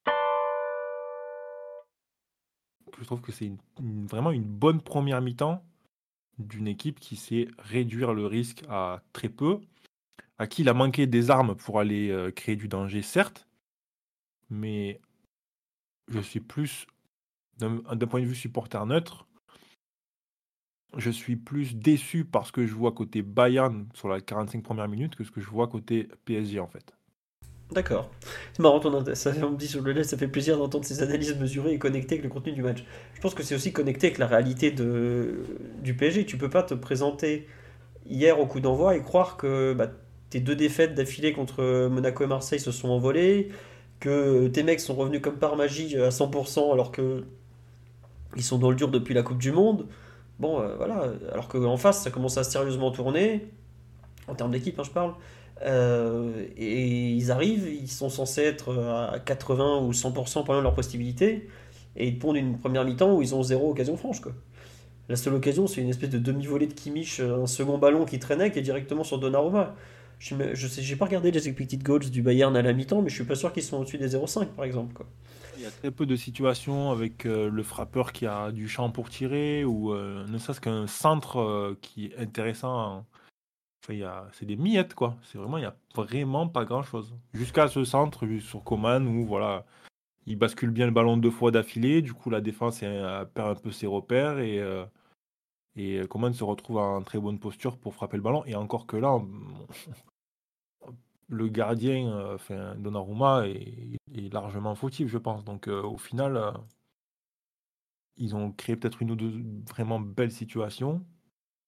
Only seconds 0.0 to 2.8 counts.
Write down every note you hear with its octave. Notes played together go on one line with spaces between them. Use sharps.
B4 D5 A5 C6